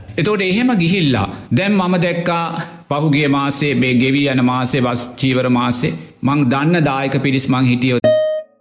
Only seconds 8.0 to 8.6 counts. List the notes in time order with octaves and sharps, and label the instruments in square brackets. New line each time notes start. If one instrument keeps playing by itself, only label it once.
[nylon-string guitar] D#5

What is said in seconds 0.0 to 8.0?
එතෝට එහෙම ගිහිල්ලා දැම් මම දැක්කා පහුගේ මාසේ බේ ගෙවී යන මාසේ වස් චීවර මාසේ මං දන්න දායක පිරිස් මං හිටියෝ